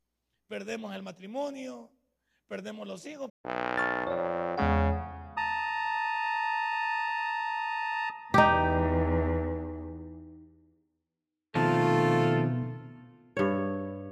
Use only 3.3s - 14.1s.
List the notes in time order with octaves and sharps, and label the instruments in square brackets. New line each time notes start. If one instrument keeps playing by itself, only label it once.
[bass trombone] B1
[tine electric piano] C#6 F6 A6
[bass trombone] F2 [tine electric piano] C#5 D5
[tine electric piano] E2 G#3 F#5 [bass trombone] C#3
[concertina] A5 A#5 D#6
[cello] E2 [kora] D#4 G4
[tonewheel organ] B2 [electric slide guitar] D#3 F3 C4 [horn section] A3 F4 [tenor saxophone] A4
[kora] G2 C#5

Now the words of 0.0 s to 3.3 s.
perdemos el matrimonio, perdemos los hijos.